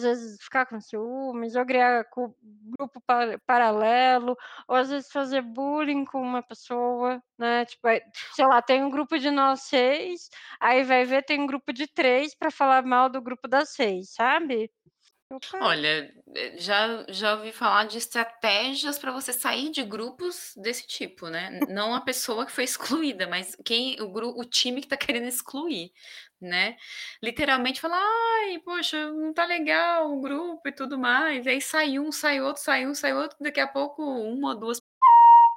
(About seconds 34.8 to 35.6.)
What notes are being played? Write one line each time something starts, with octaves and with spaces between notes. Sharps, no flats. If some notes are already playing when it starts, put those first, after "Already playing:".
C6
A#5